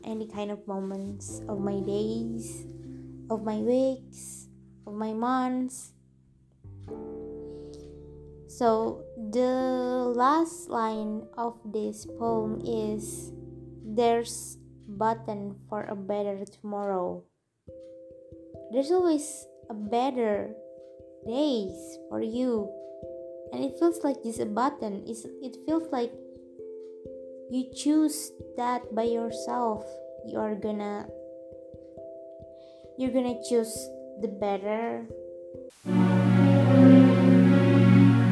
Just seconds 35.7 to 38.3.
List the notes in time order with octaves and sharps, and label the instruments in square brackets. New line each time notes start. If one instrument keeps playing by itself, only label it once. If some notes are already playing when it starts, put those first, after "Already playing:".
[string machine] A#2 F#3 D4
C#4
C4
C#4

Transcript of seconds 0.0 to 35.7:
any kind of moments of my days, of my weeks, of my months. So the last line of this poem is there's button for a better tomorrow. There's always a better days for you. And it feels like a button. It's, it feels like you choose that by yourself. You are gonna you're gonna choose the better